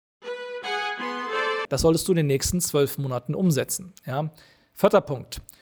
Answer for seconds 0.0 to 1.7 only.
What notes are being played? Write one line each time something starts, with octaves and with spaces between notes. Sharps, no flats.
B4
G#4 F#5 G#5
B3 C6
A4 C5 D5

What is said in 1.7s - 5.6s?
Das solltest du in den nächsten zwölf Monaten umsetzen. Ja? Vierter Punkt.